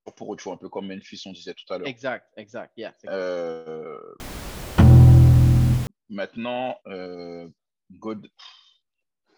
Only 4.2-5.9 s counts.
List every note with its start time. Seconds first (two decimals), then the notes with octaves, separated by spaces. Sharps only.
4.78 E1 A2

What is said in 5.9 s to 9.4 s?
maintenant, euh, God...